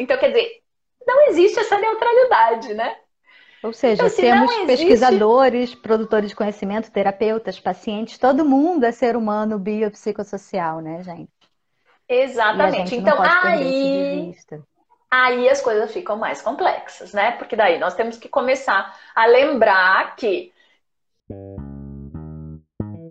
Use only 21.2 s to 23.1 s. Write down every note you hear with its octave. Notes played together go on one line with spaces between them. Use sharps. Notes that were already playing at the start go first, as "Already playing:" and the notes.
G2
C#2
D#2
G#2
E3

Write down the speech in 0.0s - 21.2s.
Então, quer dizer, não existe essa neutralidade, né? Ou seja, então, temos existe... pesquisadores, produtores de conhecimento, terapeutas, pacientes, todo mundo é ser humano biopsicossocial, né, gente? Exatamente. Então, aí, aí as coisas ficam mais complexas, né? Porque daí nós temos que começar a lembrar que